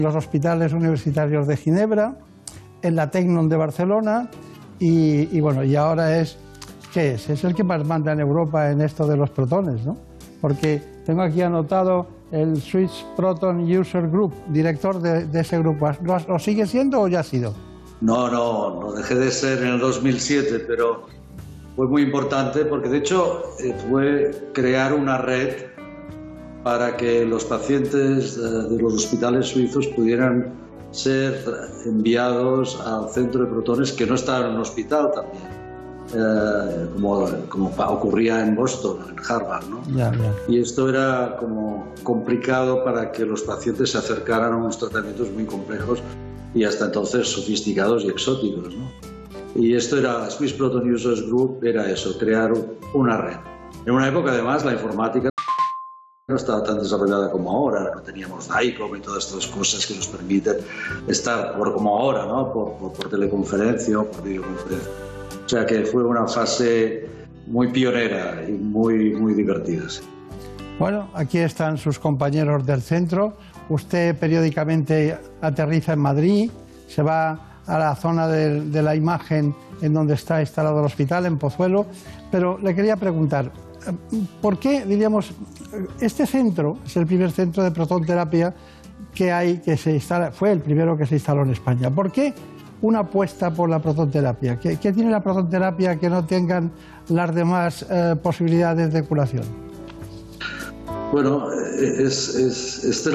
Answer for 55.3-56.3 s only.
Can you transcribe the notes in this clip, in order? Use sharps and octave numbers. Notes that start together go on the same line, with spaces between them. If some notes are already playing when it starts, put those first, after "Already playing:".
D6
C6
C6